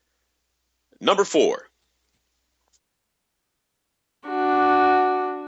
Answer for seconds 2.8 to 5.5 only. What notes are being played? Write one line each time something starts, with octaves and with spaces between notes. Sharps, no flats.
D4 F#4